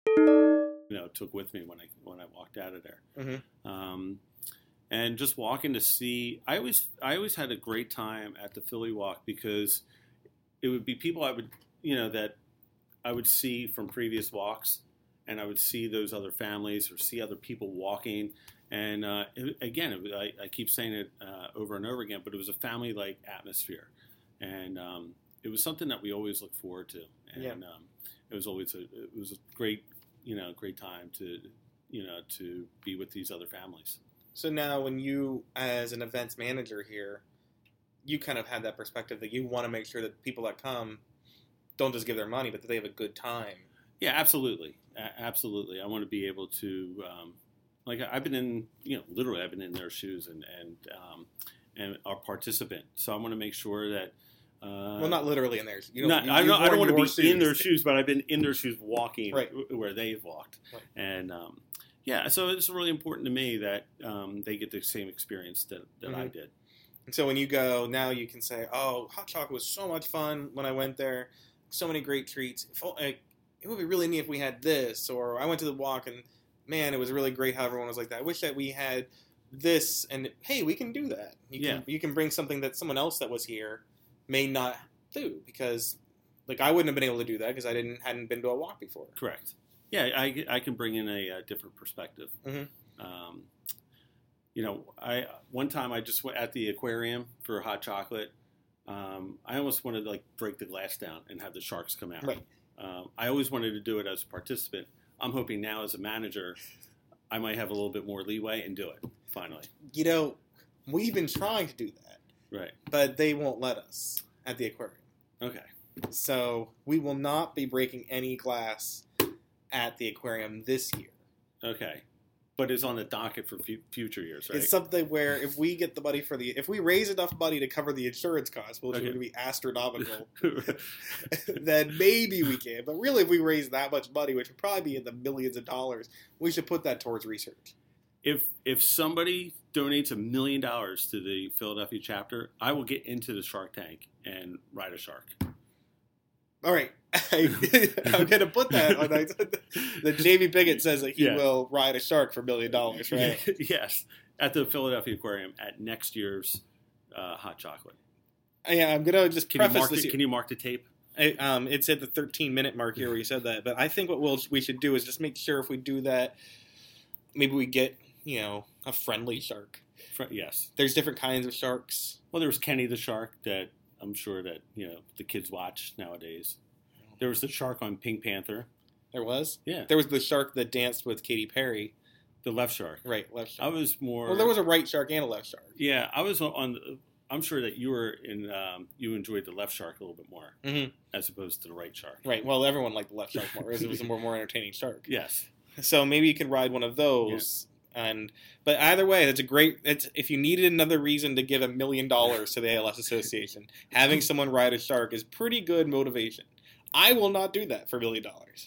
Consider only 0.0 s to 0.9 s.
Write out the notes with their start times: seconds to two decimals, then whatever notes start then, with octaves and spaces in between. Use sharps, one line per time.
0.07 A4
0.17 D#4
0.27 D5